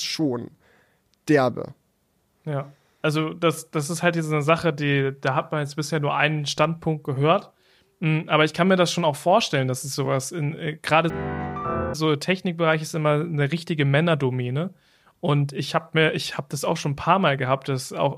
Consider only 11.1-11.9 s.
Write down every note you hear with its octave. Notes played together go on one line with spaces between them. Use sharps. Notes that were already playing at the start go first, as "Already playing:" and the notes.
Already playing: E2 D3 G3 B3
D6
F1 E2 B2 A3 C4 E6